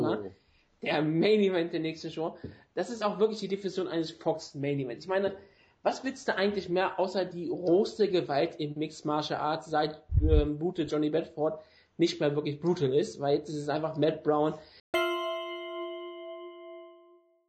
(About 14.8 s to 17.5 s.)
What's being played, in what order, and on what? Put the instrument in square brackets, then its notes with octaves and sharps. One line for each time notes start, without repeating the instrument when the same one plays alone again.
[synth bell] F4 E5 C6 C7 F#7 G7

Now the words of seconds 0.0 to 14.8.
Lawler. Der Main Event der nächsten Show. Das ist auch wirklich die Definition eines Fox Main Events. Ich meine, was willst du eigentlich mehr außer die rohste Gewalt im Mixed Martial Arts seit ähm, Brute Johnny Bedford nicht mehr wirklich brutal ist, weil jetzt ist es einfach Matt Brown,